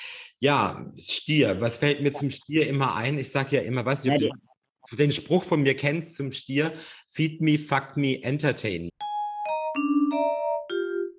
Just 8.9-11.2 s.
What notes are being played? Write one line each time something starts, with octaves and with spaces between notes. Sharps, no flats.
G#5
D#5 A#5
C#4 D4
D5 E5 A#5
F4 G4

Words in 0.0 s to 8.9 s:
ja, Stier. Was fällt mir zum Stier immer ein? Ich sage ja immer, was, ja, den Spruch von mir kennst zum Stier, feed me, fuck me, entertain